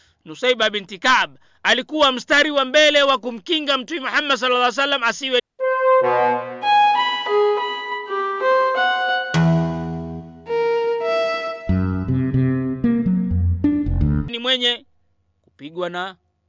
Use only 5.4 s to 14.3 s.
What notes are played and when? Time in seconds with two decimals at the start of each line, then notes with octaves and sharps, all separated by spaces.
5.61 C5
6.02 B2
6.64 G#5
6.97 B5
7.28 G#4
7.59 B5
8.08 G4
8.42 C5
8.76 F#5
9.34 E2
10.48 A#4
11.02 E5
11.69 F#2
12.08 C3
12.34 C3
12.84 A#3
13.06 F#3
13.31 F2
13.64 D4
13.86 F1
14.01 D2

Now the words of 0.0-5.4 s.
Nusaiba binti Kaab alikuwa mstari wa mbele wa kumkinga Mtume Muhammad sallallahu alaihi wasallam asiwe